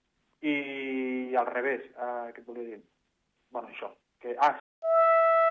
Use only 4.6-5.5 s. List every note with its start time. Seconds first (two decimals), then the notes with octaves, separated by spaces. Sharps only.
4.85 E5